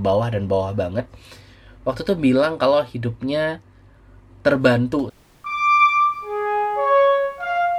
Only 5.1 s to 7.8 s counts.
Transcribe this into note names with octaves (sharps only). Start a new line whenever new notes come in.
D6
G#4
C#5
F5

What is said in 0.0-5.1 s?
bawah dan bawah banget. Waktu itu bilang kalau hidupnya terbantu